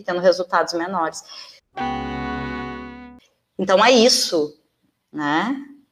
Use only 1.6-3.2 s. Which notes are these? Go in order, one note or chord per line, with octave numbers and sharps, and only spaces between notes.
C#2 C#3 G#3 B3 F#4 G5